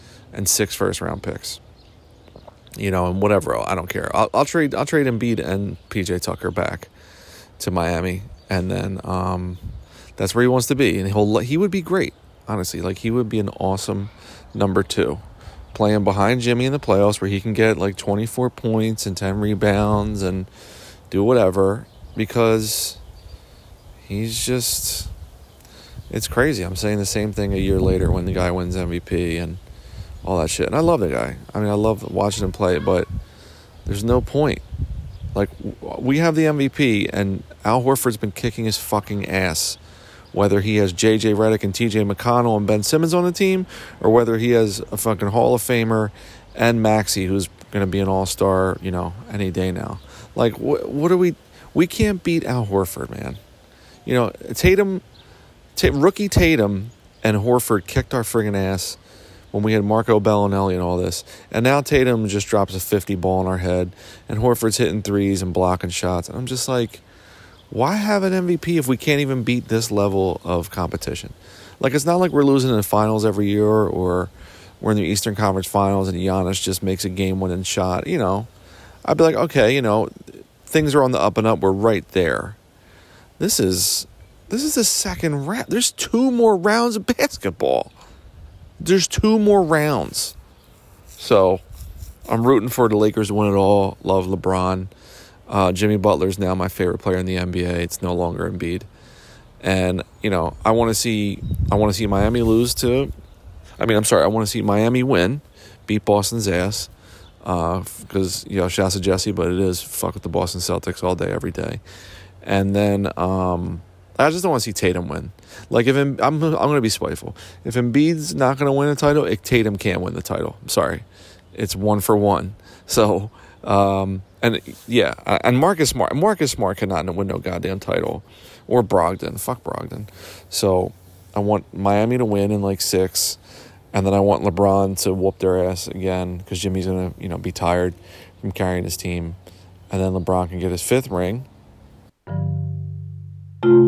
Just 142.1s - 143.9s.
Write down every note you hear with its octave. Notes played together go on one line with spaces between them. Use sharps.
G2 D3 F3
C3 A3 F4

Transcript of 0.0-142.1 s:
and six first round picks. You know, and whatever. I don't care. I'll, I'll trade. I'll trade Embiid and PJ Tucker back to Miami, and then um, that's where he wants to be, and he'll he would be great. Honestly, like he would be an awesome number two, playing behind Jimmy in the playoffs, where he can get like twenty four points and ten rebounds and do whatever because he's just it's crazy. I'm saying the same thing a year later when the guy wins MVP and all that shit. And I love the guy. I mean, I love watching him play, but there's no point. Like we have the MVP and Al Horford's been kicking his fucking ass. Whether he has JJ Redick and TJ McConnell and Ben Simmons on the team, or whether he has a fucking Hall of Famer and Maxey, who's going to be an all star, you know, any day now. Like, wh- what are we? We can't beat Al Horford, man. You know, Tatum, t- rookie Tatum and Horford kicked our friggin' ass when we had Marco Belinelli and all this. And now Tatum just drops a 50 ball on our head, and Horford's hitting threes and blocking shots. And I'm just like, why have an MVP if we can't even beat this level of competition? Like, it's not like we're losing in the finals every year or we're in the Eastern Conference Finals and Giannis just makes a game winning shot. You know, I'd be like, okay, you know, things are on the up and up. We're right there. This is this is the second round. There's two more rounds of basketball. There's two more rounds. So I'm rooting for the Lakers to win it all. Love LeBron. Uh, Jimmy Butler's now my favorite player in the NBA. It's no longer Embiid. And, you know, I want to see I want to see Miami lose to I mean, I'm sorry, I want to see Miami win, beat Boston's ass because uh, you know shouts to Jesse, but it is fuck with the Boston Celtics all day, every day. And then um, I just don't want to see Tatum win. Like if I'm, I'm, going to be spiteful. If Embiid's not going to win a title, it, Tatum can't win the title. I'm sorry, it's one for one. So um, and yeah, and Marcus Smart, Marcus Smart cannot win no goddamn title, or Brogdon. Fuck Brogdon. So I want Miami to win in like six and then I want LeBron to whoop their ass again because Jimmy's gonna you know be tired from carrying his team, and then LeBron can get his fifth ring.